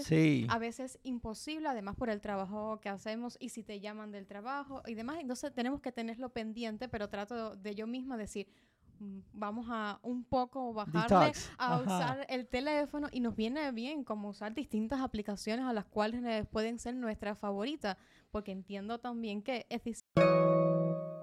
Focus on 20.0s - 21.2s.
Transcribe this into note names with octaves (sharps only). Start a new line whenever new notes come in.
E3 F#3 C#5 D#5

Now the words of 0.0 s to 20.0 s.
Sí. A veces imposible, además por el trabajo que hacemos y si te llaman del trabajo y demás, entonces tenemos que tenerlo pendiente, pero trato de yo misma decir, vamos a un poco bajarle a usar el teléfono y nos viene bien como usar distintas aplicaciones a las cuales pueden ser nuestras favoritas, porque entiendo también que es,